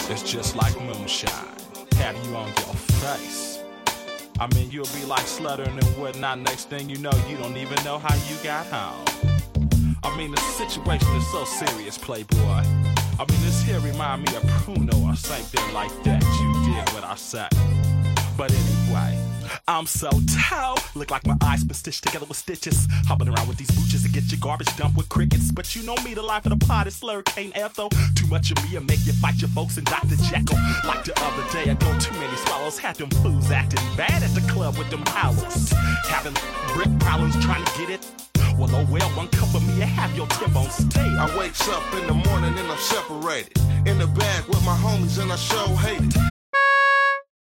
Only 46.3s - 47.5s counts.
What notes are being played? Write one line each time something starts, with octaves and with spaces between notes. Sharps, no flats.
C#5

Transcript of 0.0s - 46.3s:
It's just like moonshine. Have you on your face. I mean, you'll be like sluttering and whatnot. Next thing you know, you don't even know how you got home. I mean, the situation is so serious, Playboy. I mean, this here remind me of Pruno or something like that. You did what I said. But anyway, I'm so tall. Look like my eyes been stitched together with stitches. Hopping around with these booches to get your garbage dumped with crickets. But you know me, the life of the party slur can't have though. Too much of me and make you fight your folks and Dr. Jekyll. Like the other day ago, too many swallows had them fools acting bad at the club with them hollows. Having brick problems trying to get it. Well, oh well, one cup of me, I have your tip on stay. I wakes up in the morning and I'm separated. In the bag with my homies and I show hate it.